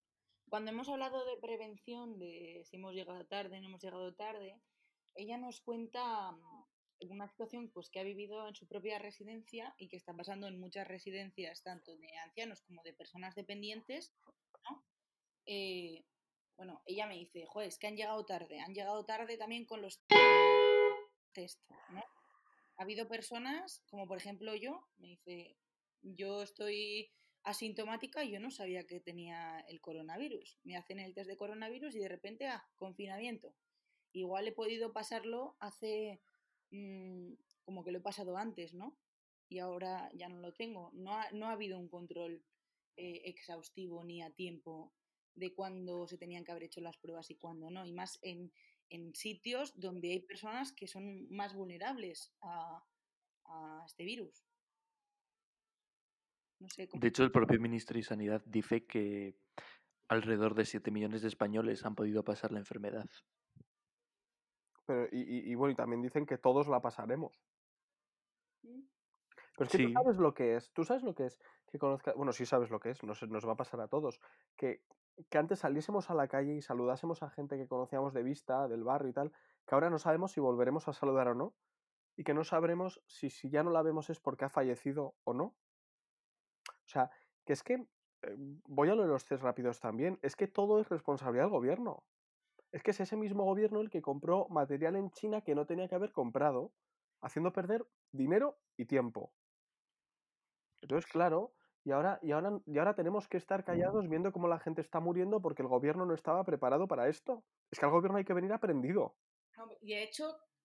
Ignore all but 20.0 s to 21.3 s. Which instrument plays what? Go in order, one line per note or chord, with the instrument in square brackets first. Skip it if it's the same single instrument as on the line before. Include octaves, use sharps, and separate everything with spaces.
[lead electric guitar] G#4 B4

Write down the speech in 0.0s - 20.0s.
Cuando hemos hablado de prevención, de si hemos llegado tarde, no hemos llegado tarde, ella nos cuenta mm, una situación pues, que ha vivido en su propia residencia y que está pasando en muchas residencias, tanto de ancianos como de personas dependientes, ¿no? Eh, bueno, ella me dice, joder, que han llegado tarde, han llegado tarde también con los